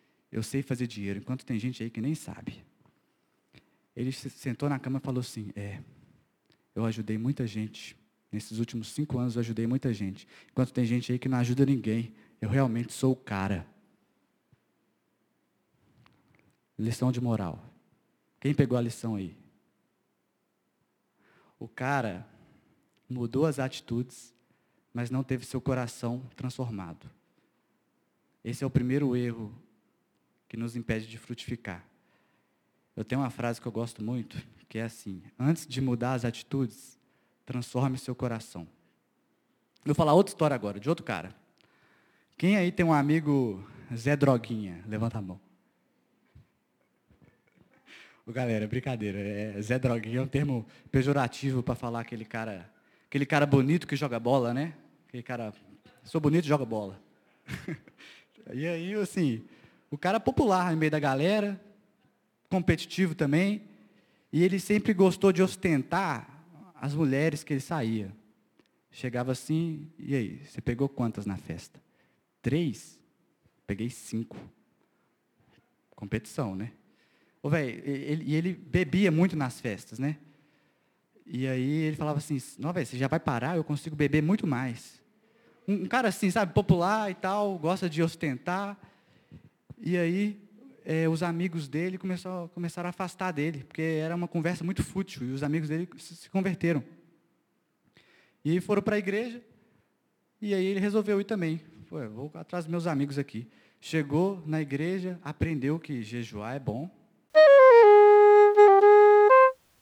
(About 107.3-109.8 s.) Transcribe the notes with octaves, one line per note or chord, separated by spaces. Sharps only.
D#5
C#5
C5
A#4
G#4
G#4
G4
G#4
C5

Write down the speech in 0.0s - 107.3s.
eu sei fazer dinheiro", enquanto tem gente aí que nem sabe. Ele sentou na cama e falou assim: "É, eu ajudei muita gente Nesses últimos cinco anos eu ajudei muita gente. Enquanto tem gente aí que não ajuda ninguém, eu realmente sou o cara. Lição de moral. Quem pegou a lição aí? O cara mudou as atitudes, mas não teve seu coração transformado. Esse é o primeiro erro que nos impede de frutificar. Eu tenho uma frase que eu gosto muito, que é assim: antes de mudar as atitudes, transforme seu coração. Vou falar outra história agora, de outro cara. Quem aí tem um amigo Zé Droguinha? Levanta a mão. Galera, brincadeira. É, Zé Droguinha é um termo pejorativo para falar aquele cara, aquele cara bonito que joga bola, né? Aquele cara, sou bonito, joga bola. e aí, assim, o cara popular no meio da galera, competitivo também, e ele sempre gostou de ostentar as mulheres que ele saía. Chegava assim, e aí, você pegou quantas na festa? Três? Peguei cinco. Competição, né? Ô, velho, e ele bebia muito nas festas, né? E aí ele falava assim, não, velho, você já vai parar, eu consigo beber muito mais. Um, cara assim, sabe, popular e tal, gosta de ostentar. E aí é, os amigos dele começou, começaram a afastar dele, porque era uma conversa muito fútil, e os amigos dele se, se converteram. E foram para a igreja, e aí ele resolveu ir também. Foi, vou atrás dos meus amigos aqui. Chegou na igreja, aprendeu que jejuar é bom,